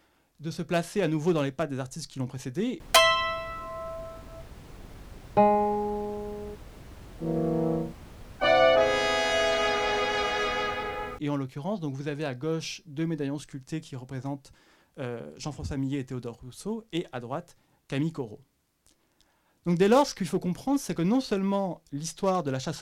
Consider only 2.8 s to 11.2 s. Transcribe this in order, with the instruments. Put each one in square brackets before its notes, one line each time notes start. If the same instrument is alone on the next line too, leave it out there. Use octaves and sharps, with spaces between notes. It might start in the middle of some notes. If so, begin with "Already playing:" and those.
[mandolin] E5 C6
[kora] G#3
[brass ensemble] E3 F#3 A#3
[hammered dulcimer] C3 E4 [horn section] D5 F#5
[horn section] G#2 B3 G#4 [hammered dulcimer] A4 D5 E5
[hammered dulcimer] A4 E5 F5
A4